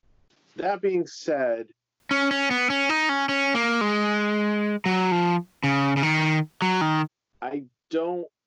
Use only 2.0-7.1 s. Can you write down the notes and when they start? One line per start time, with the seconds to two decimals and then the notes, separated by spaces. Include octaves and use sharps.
2.11 C#4
2.31 C#4
2.51 B3
2.70 C#4
2.89 D#4
3.09 C#4
3.29 C#4
3.55 A#3
3.81 G#3
4.86 F#3
5.12 F3
5.64 C#3
5.97 C#3
6.03 D#3
6.62 F#3
6.81 D#3